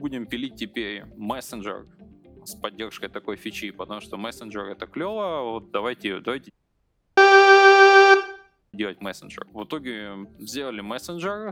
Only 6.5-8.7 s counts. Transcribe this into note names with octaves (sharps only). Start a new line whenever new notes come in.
G4